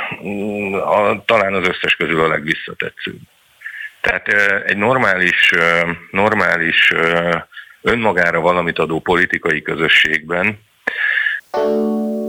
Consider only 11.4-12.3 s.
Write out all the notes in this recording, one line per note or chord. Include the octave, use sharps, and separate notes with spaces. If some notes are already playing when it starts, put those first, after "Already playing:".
A3 D4 F#4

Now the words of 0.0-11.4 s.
a, talán az összes közül a legvisszatetszőbb. Tehát egy normális, normális önmagára valamit adó politikai közösségben